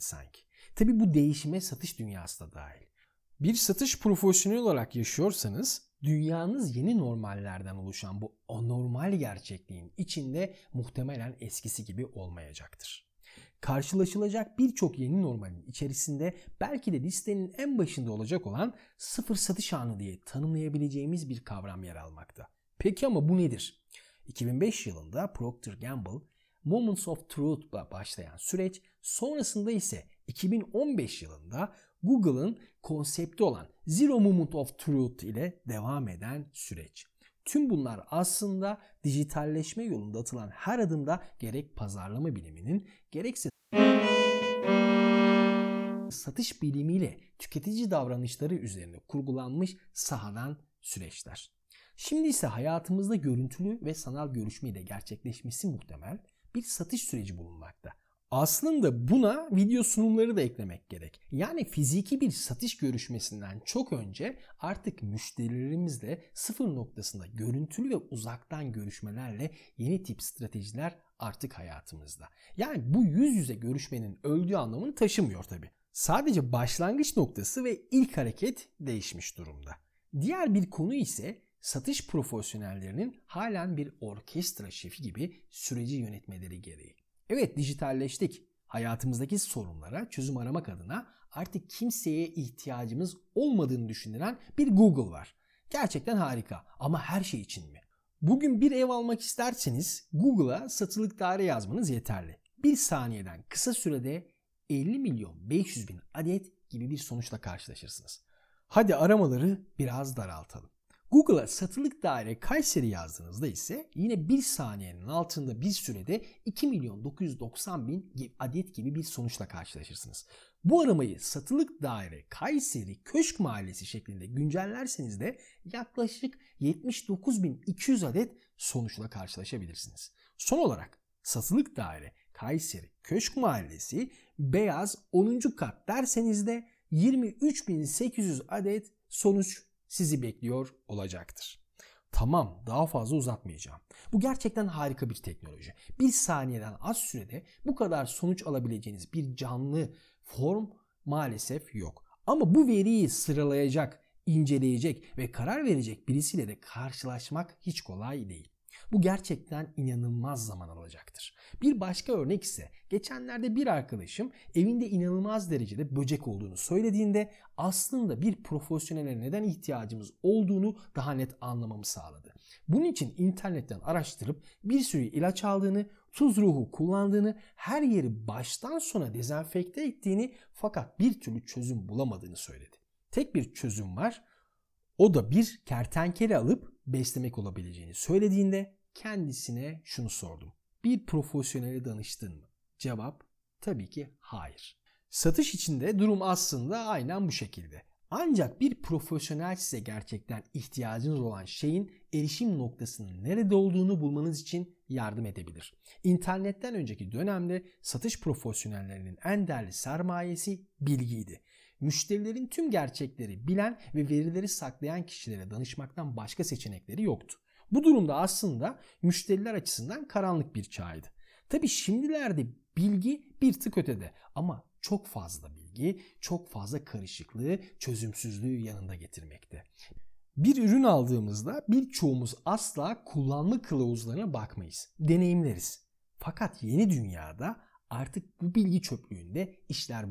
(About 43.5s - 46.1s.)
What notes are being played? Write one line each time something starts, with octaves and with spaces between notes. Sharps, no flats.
G#3 A3 C4
B4
G3 A#3